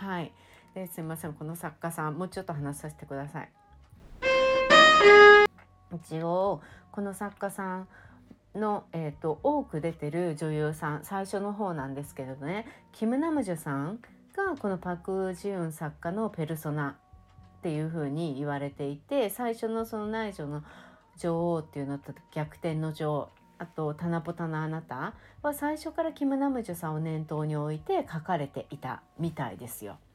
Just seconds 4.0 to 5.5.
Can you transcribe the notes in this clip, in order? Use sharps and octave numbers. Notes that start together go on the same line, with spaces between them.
C5
D#5
G#4